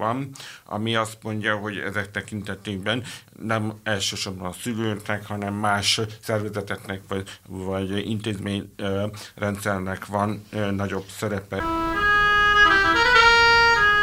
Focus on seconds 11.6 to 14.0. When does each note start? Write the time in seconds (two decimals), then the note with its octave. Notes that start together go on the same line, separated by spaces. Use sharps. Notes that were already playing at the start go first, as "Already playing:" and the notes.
Already playing: E4
11.94 G#4
12.54 G#4
12.65 E4
12.69 G4
12.84 E4
12.95 A#4
13.05 B4
13.15 A#4
13.76 G#4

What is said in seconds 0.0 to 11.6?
van, ami azt mondja, hogy ezek tekintetében nem elsősorban a szülőknek, hanem más szervezeteknek vagy, vagy intézményrendszernek van nagyobb szerepe.